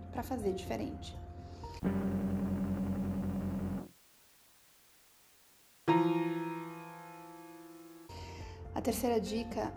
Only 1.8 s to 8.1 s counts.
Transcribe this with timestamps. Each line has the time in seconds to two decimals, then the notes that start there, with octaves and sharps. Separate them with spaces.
1.83 F1 F#2 G3
5.88 E3 F3 A#5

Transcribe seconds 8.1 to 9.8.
A terceira dica,